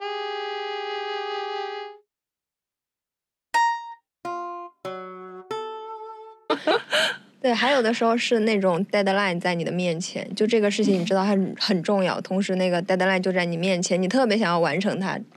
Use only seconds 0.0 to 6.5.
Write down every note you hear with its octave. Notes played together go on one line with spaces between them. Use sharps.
G4 G#4
A#5
F4
F#3
A4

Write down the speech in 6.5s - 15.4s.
对，还有的时候是那种 deadline 在你的面前，就这个事情你知道它很重要，同时那个 deadline 就在你面前，你特别想要完成它，